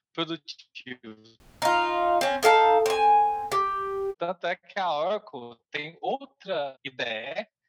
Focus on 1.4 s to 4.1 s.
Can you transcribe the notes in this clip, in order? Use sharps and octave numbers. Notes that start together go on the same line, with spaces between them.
D#4 F4
C4 C#4
D#4 A4 F5 A5
C4 G#5
G4